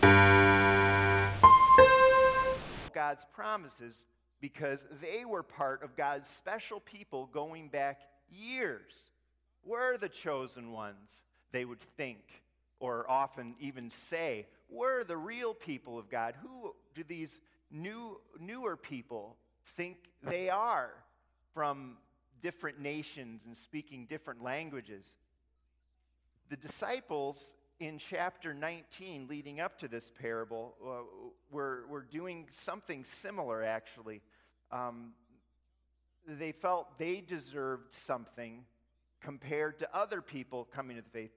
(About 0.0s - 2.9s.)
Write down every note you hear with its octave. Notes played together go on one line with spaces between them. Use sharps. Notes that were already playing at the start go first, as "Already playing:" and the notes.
G2
C6
C5